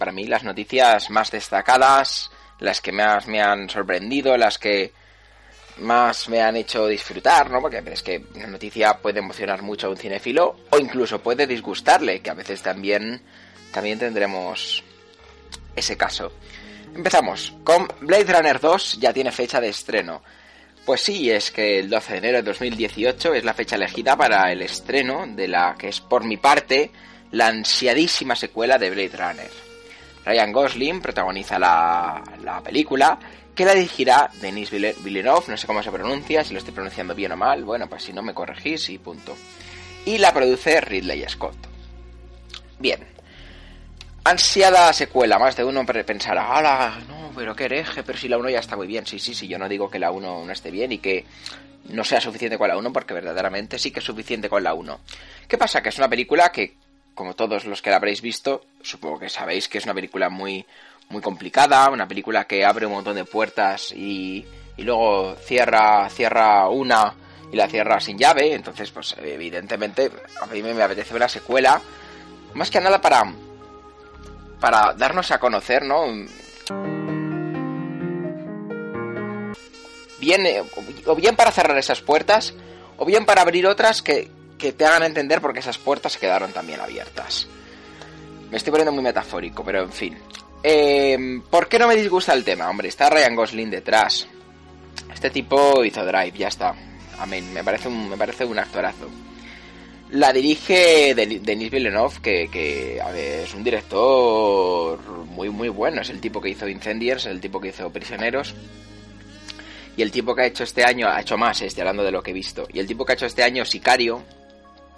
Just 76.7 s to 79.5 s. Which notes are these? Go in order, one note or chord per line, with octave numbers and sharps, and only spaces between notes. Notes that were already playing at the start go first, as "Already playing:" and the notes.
Already playing: A#2 G3 D4
D#3
D#3
F4
C4
F3
F3
D#4
G#3
A#4
A#2
G#3